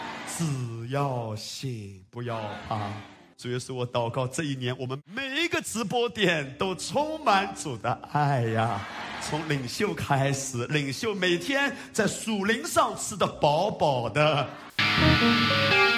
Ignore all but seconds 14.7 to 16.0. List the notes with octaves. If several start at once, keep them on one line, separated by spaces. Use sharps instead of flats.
G#2 D3
E2 C3 D#4
A#3
C#5
A#3 G4 G#5 D6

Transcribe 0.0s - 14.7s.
只要信，不要怕。主要是，我祷告，这一年我们每一个直播点都充满主的爱呀！从领袖开始，领袖每天在属灵上吃的饱饱的，